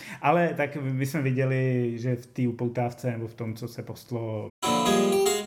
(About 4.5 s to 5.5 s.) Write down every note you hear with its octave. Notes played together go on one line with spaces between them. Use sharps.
A#2 D3 F3 F#3 E4
A#2 F3 G3 G#3 G#4
G4
G#3 F#4 F5 A5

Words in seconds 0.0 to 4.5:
Ale tak my jsme viděli, že v té upoutávce nebo v tom, co se postlo